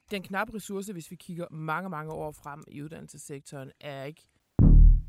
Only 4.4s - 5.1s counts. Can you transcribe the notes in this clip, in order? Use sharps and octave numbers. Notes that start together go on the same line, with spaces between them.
D#1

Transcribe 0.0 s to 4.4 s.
den knappe ressource, hvis vi kigger mange, mange år frem i uddannelsessektoren, er ikke